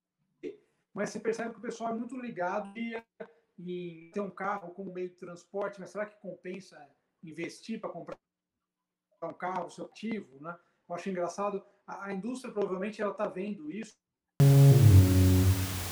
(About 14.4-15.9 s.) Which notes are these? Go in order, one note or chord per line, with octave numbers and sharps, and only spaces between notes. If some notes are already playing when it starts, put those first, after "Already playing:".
Already playing: C#3
A#2
G#2
F#2